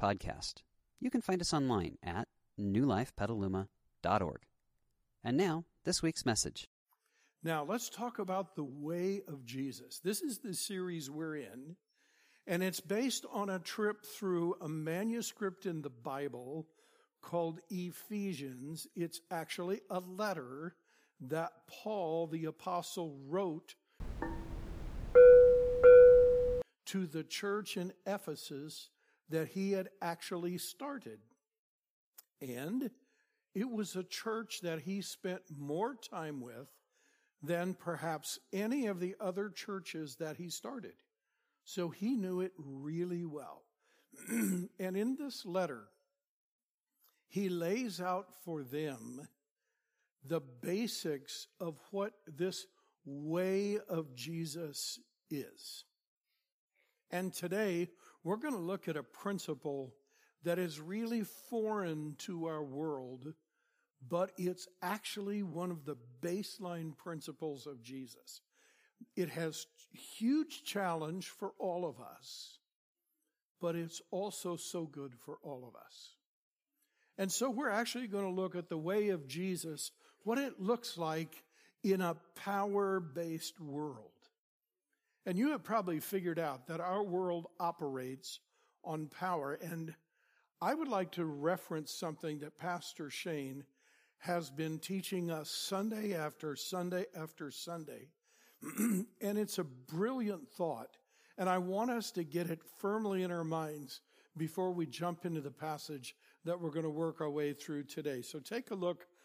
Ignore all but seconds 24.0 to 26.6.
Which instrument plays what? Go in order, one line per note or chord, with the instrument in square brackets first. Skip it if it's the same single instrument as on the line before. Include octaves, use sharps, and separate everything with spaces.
[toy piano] E4
B4
B4